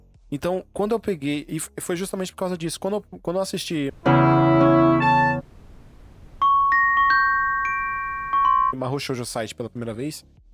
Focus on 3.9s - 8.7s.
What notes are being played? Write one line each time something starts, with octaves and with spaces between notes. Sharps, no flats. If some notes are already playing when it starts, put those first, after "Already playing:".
E2 C#3 B3 E4
C#4
A5
C#6
A#6
C#6
G6
D7
C#6
C6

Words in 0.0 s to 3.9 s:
Então, quando eu peguei, e foi justamente por causa disso, quando eu, quando eu assisti